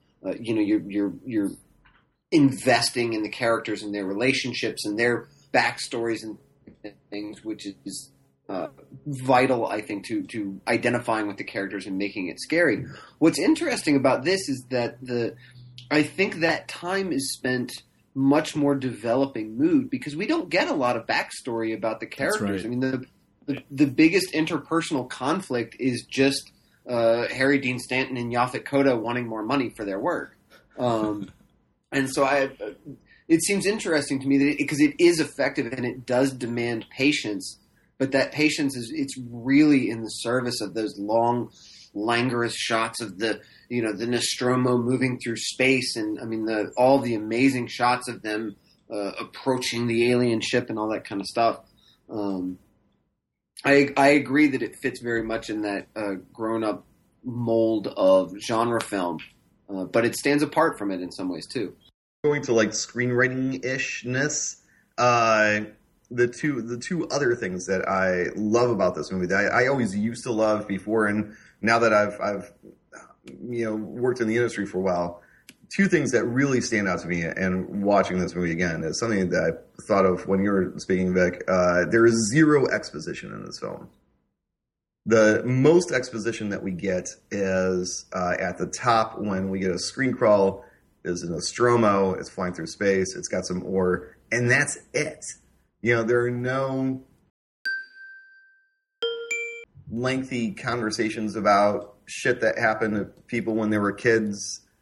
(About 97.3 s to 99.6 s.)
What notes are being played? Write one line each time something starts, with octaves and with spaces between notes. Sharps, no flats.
G6
A#4
D7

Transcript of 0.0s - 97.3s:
Uh, you know, you're you're you're investing in the characters and their relationships and their backstories and things, which is uh, vital, I think, to to identifying with the characters and making it scary. What's interesting about this is that the I think that time is spent much more developing mood because we don't get a lot of backstory about the characters. right. I mean, the, the the biggest interpersonal conflict is just uh, Harry Dean Stanton and Yaphet Kotto wanting more money for their work. Um, and so I, uh, it seems interesting to me that because it, it is effective and it does demand patience, but that patience is it's really in the service of those long, languorous shots of the you know the Nostromo moving through space, and I mean the all the amazing shots of them uh, approaching the alien ship and all that kind of stuff. Um, I I agree that it fits very much in that uh, grown up mold of genre film, uh, but it stands apart from it in some ways too. going to like screenwriting ishness. Uh, the two the two other things that I love about this movie that I, I always used to love before, and now that I've I've you know worked in the industry for a while, two things that really stand out to me and watching this movie again is something that I thought of when you were speaking, Vic. Uh, there is zero exposition in this film. The most exposition that we get is uh, at the top when we get a screen crawl. Is an Nostromo. It's flying through space. It's got some ore, and that's it. You know, there are no